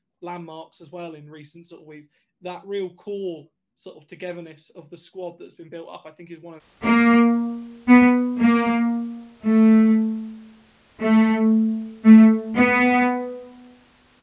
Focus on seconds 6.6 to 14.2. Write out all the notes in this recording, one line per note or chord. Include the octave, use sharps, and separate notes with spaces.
A#3
B3
A#3
A3
A3
A3
B3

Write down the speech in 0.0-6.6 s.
landmarks as well in recent sort of weeks. That real core sort of togetherness of the squad that's been built up, I think, is one of